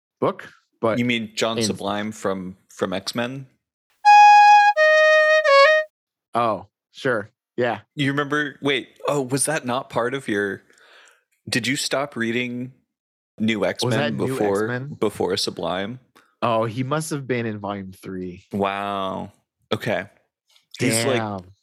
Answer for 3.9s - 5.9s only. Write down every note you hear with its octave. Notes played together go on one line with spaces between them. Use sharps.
G#5
D#5
D#5
C#5
D#5